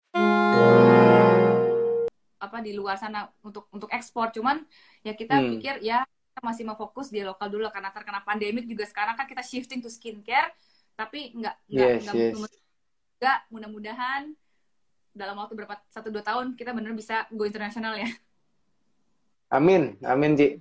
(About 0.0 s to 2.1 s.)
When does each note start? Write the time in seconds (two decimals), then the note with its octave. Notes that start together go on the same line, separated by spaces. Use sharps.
0.15 G#3 F4
0.53 B2 F#3 A#4